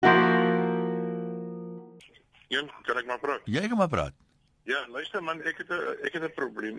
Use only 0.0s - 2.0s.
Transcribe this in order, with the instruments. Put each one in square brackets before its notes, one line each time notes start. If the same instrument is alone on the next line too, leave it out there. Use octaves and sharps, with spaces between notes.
[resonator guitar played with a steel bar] F3 A#3 E4 F#4